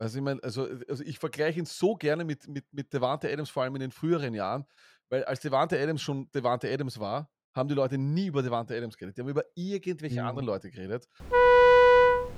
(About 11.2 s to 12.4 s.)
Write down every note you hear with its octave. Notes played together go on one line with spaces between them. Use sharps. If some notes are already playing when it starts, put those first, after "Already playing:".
B4